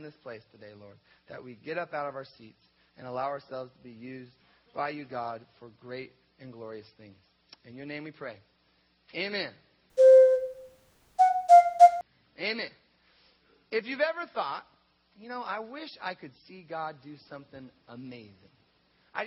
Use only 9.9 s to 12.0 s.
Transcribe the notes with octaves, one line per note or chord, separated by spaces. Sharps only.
C5
F#5
F5
F5